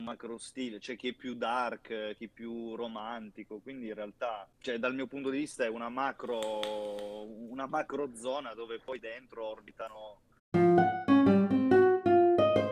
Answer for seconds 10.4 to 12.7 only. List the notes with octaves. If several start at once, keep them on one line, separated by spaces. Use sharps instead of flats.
F3
F#5
C#4
G3
C4
F#4
F4
D#5
C5